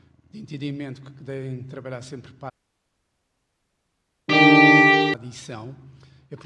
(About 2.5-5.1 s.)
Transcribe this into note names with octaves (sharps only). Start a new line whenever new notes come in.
D3 D#3 D4 G4 G5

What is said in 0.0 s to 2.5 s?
de entendimento que devem trabalhar sempre para